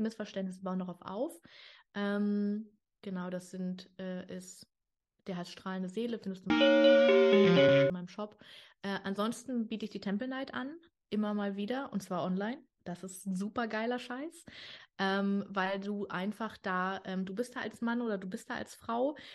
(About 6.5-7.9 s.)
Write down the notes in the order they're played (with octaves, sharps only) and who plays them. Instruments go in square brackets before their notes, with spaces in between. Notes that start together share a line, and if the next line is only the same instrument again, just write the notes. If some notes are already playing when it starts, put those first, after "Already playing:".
Already playing: [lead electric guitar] A#3 [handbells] D#4
[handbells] C#5
C#5
G4
[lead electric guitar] G#3 [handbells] G4
[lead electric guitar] F3
[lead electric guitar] C#3 [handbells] C#5
[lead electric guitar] C#3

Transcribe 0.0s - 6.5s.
Missverständnisse bauen darauf auf? Ähm, genau, das sind, äh, ist, der heißt Strahlende Seele, findest du